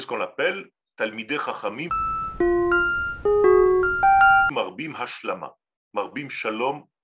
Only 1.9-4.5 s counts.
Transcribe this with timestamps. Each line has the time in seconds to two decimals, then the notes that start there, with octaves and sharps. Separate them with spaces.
1.91 E6
2.40 F4
2.72 F6
3.25 G#4
3.44 F#4
3.83 F6
4.03 G5
4.21 F6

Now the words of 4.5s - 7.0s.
Marbim Hashlama, Marbim Shalom